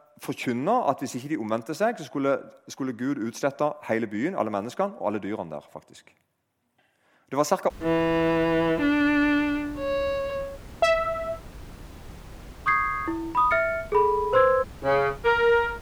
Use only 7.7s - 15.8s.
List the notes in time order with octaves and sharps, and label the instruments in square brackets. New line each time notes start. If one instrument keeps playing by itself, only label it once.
[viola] E3
D4
C#5
[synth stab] E5
[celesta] C#6 D#6 G6 G#6 C7
E4
B5 D#6
E5 F6 A6 C#7
G#4 A4 B5
B4 C5 C6 E6 G#6
[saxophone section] C#3
A#4